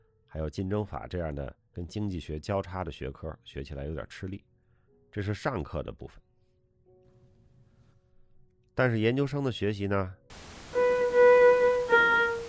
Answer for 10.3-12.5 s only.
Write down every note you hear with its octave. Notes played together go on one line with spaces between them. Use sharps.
B4
B4
A#4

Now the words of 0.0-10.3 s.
还有竞争法这样的跟经济学交叉的学科学起来有点吃力。这是上课的部分，但是研究生的学习呢？